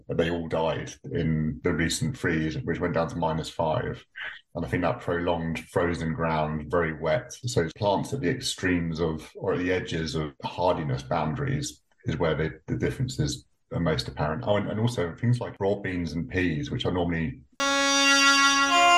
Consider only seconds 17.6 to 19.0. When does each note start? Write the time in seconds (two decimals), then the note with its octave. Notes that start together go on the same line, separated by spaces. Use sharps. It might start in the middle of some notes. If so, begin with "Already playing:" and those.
Already playing: C#4
18.69 F4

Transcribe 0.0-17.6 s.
they all died in the recent freeze, which went down to minus five. And I think that prolonged frozen ground, very wet. So plants at the extremes of, or at the edges of hardiness boundaries is where the, the differences are most apparent. Oh, and, and also things like broad beans and peas, which are normally